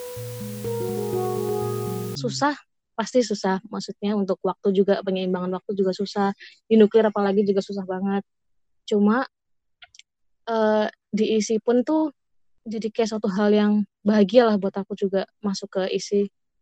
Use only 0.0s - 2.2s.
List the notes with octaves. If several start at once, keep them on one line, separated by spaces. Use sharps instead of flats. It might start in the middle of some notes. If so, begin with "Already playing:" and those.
Already playing: B4
A#2
G#3
A#2 A#4
F#4
G#3
G#4
A#2 F#4
G#4
G#3 G#4
G#4
A#2
F#3 A#3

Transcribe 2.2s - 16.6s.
susah pasti susah maksudnya untuk waktu juga penyeimbangan waktu juga susah di nuklir apalagi juga susah banget cuma uh, diisi pun tuh jadi kayak suatu hal yang bahagia lah buat aku juga masuk ke isi